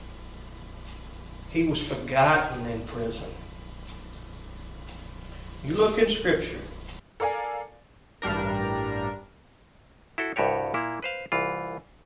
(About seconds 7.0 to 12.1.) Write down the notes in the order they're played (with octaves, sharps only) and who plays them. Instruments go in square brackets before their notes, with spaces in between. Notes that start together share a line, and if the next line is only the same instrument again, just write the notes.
[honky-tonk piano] A4 A#4 D5 F5 G#5
[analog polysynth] A1 G2 G3 D4 A#4
[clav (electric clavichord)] E4 F#4 A4
C2 G2 F#4 G4 C#5
A#2 A#3 E4
B4 C5 F5
C2 E3 F4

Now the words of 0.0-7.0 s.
He was forgotten in prison. You look in Scripture.